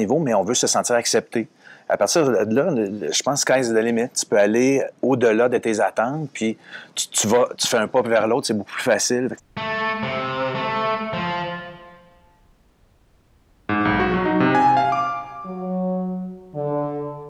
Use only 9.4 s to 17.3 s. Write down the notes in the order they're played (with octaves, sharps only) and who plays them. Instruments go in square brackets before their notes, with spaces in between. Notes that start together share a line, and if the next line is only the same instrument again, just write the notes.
[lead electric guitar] A3
C3
A3
F3
[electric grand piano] G#2
B1
F#4
F#3
D#4
C3
G#5
F5
D6
[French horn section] F#3
D3